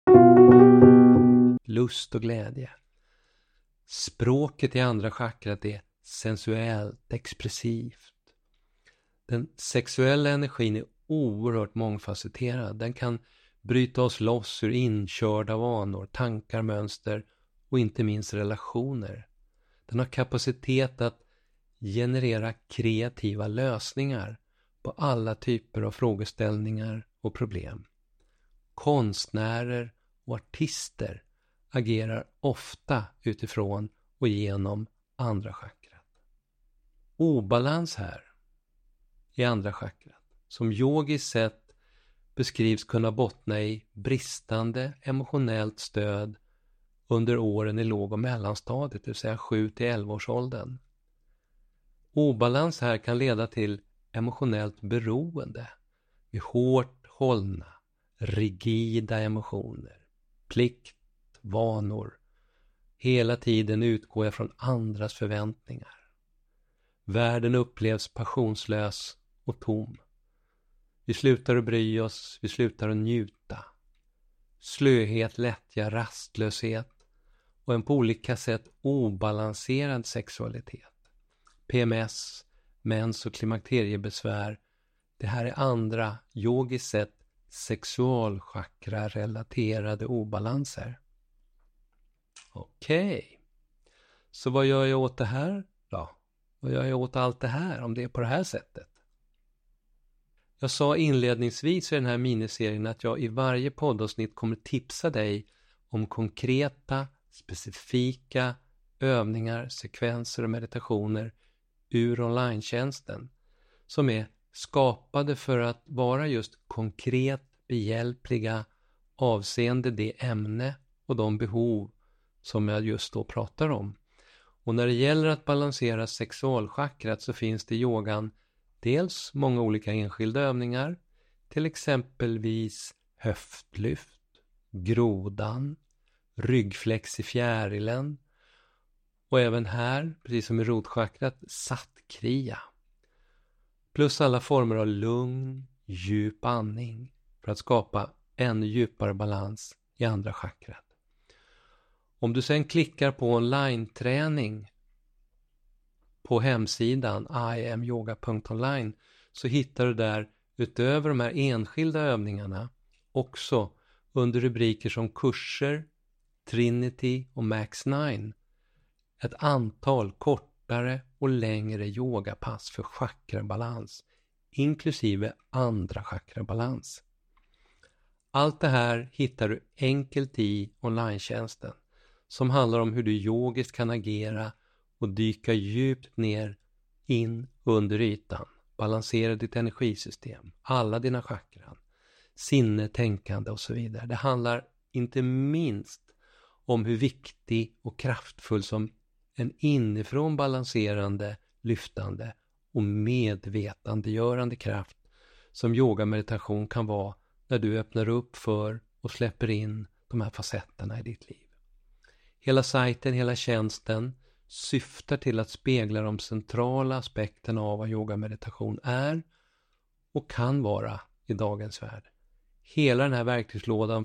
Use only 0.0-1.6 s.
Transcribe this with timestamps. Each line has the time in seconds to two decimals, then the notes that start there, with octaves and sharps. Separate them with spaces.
0.07 F#4
0.14 B2 F4
0.37 F#4
0.48 B2 F#4
0.59 G4
0.81 B2 G4
1.15 B2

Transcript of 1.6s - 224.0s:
lust och glädje. Språket i andra chakrat är sensuellt, expressivt. Den sexuella energin är oerhört mångfacetterad. Den kan bryta oss loss ur inkörda vanor, tankar, mönster och inte minst relationer. Den har kapacitet att generera kreativa lösningar på alla typer av frågeställningar och problem. Konstnärer och artister agerar ofta utifrån och genom andra chakrat. Obalans här i andra chakrat, som yogiskt sett beskrivs kunna bottna i bristande emotionellt stöd under åren i låg och mellanstadiet, det vill säga 7 till 11 års åldern. Obalans här kan leda till emotionellt beroende vid hårt hållna, rigida emotioner, plikt, vanor. Hela tiden utgår jag från andras förväntningar. Världen upplevs passionslös och tom. Vi slutar att bry oss, vi slutar att njuta. Slöhet, lättja, rastlöshet och en på olika sätt obalanserad sexualitet. PMS, mens och klimakteriebesvär. Det här är andra, yogiskt sett, sexualchakra-relaterade obalanser. Okej. Okay. Så vad gör jag åt det här då? Vad gör jag åt allt det här om det är på det här sättet? Jag sa inledningsvis i den här miniserien att jag i varje poddavsnitt kommer tipsa dig om konkreta, specifika övningar, sekvenser och meditationer ur online som är skapade för att vara just konkret behjälpliga avseende det ämne och de behov som jag just då pratar om. Och när det gäller att balansera sexualchakrat så finns det i yogan dels många olika enskilda övningar, till exempelvis höftlyft, grodan, ryggflex i fjärilen och även här, precis som i rotchakrat, sattkria. Plus alla former av lugn, djup andning för att skapa ännu djupare balans i andra chakrat. Om du sen klickar på online-träning på hemsidan iamyoga.online så hittar du där utöver de här enskilda övningarna också under rubriker som kurser, Trinity och Max 9 ett antal kortare och längre yogapass för chakrabalans inklusive andra chakrabalans. Allt det här hittar du enkelt i online som handlar om hur du yogiskt kan agera och dyka djupt ner in under ytan, balansera ditt energisystem, alla dina chakran, sinne, tänkande och så vidare. Det handlar inte minst om hur viktig och kraftfull som en inifrån balanserande, lyftande och medvetandegörande kraft som yogameditation kan vara när du öppnar upp för och släpper in de här facetterna i ditt liv. Hela sajten, hela tjänsten syftar till att spegla de centrala aspekterna av vad yogameditation är och kan vara i dagens värld. Hela den här verktygslådan